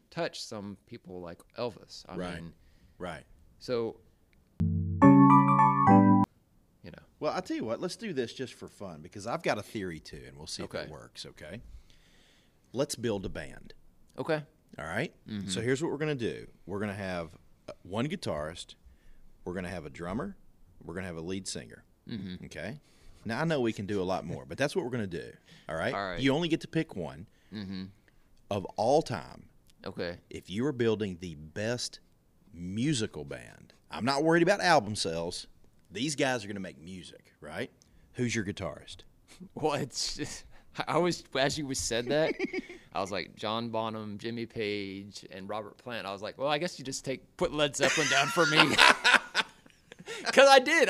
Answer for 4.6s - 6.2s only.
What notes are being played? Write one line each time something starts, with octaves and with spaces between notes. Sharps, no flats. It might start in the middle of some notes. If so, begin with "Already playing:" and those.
Already playing: F#2 E3 A3
C#3 G3 C#4 A5 C#6
B5 D6
D6
A5 C#6
A2 G3 B3 D4 G5 B5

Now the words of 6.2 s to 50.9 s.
you know. Well, I'll tell you what, let's do this just for fun because I've got a theory too, and we'll see if it works, okay? Let's build a band. Okay. All right? Mm-hmm. So here's what we're going to do we're going to have uh, one guitarist, we're going to have a drummer, we're going to have a lead singer. Mm-hmm. Okay? Now, I know we can do a lot more, but that's what we're going to do. All right? All right. Mm-hmm. You only get to pick one of all time Okay. if you are building the best musical band. I'm not worried about album sales. These guys are going to make music, right? Who's your guitarist? Well, it's just, I was as you said that, I was like John Bonham, Jimmy Page, and Robert Plant. I was like, well, I guess you just take put Led Zeppelin down for me. Because I did.